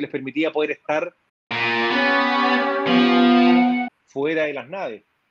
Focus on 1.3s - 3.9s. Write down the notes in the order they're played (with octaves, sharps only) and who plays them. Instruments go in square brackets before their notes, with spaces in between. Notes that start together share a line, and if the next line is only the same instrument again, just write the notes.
[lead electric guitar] A#2
[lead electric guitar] B3 [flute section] C#4 G4
[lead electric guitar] F3 [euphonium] B3
[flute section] F#5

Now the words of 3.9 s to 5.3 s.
fuera de las naves.